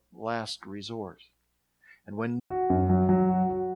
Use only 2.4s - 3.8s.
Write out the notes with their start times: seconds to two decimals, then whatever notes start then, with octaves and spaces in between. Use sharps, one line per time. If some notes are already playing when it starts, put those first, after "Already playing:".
2.50 F#4
2.70 F#2
2.90 F#3
3.09 F#3
3.29 F#4
3.49 F#4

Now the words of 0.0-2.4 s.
last resort. And when